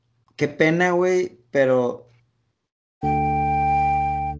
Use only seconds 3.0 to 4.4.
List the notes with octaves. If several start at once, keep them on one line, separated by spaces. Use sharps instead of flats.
D2 D3 G5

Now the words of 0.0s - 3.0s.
qué pena, güey, pero